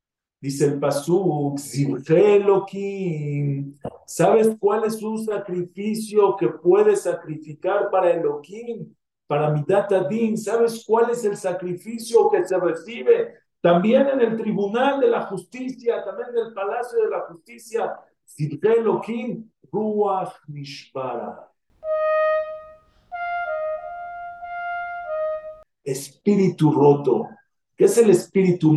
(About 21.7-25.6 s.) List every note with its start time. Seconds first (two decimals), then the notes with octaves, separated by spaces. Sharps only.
21.85 D#5
23.13 F5
23.46 D#5
23.78 F5
24.43 F5
25.07 D#5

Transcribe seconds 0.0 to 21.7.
Dice el Pasuk, ¿sabes cuál es un sacrificio que puede sacrificar para Elohim? Para Midat Adin, ¿sabes cuál es el sacrificio que se recibe? También en el tribunal de la justicia, también en el palacio de la justicia, Elohim, Ruach Nishbara